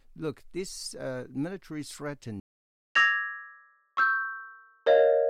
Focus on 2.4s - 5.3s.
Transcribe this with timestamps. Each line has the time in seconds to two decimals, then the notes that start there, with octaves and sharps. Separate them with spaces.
2.95 D6 E6 G#6 A#6 F7
3.97 C#6 E6 G6
4.86 A#4 C#5 D#5 F5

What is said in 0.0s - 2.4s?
Look, this uh, military threat